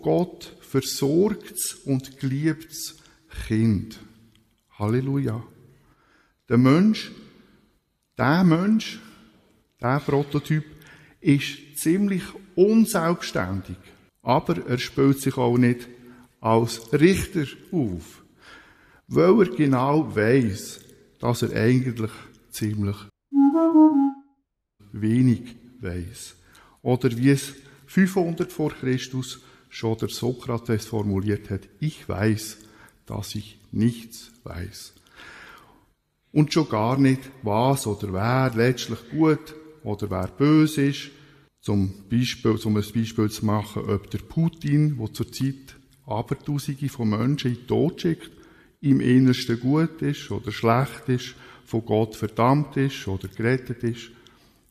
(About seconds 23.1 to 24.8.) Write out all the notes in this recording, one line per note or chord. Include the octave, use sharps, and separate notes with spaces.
C#4
E4
D#4
C#4